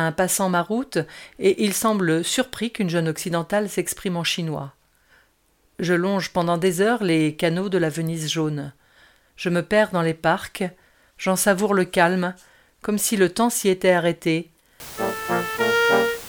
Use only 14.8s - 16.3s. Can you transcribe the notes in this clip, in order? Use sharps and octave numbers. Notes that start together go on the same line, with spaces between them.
A2 G3 A#3 A4
A#2 F3 A#3
A#2 A3 A#4
C#3 G3 A#3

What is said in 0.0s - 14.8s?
à un passant ma route, et il semble surpris qu'une jeune occidentale s'exprime en chinois. Je longe pendant des heures les canaux de la Venise jaune. Je me perds dans les parcs, j'en savoure le calme, comme si le temps s'y était arrêté,